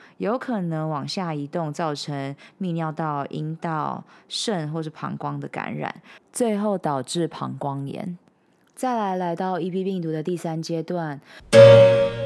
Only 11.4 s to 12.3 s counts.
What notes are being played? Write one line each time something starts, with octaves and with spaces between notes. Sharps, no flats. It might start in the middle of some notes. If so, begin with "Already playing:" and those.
A#2 F#3 A#3 C#4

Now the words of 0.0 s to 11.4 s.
有可能往下移动，造成泌尿道、阴道、肾或是膀胱的感染，最后导致膀胱炎。再来，来到 EB 病毒的第三阶段，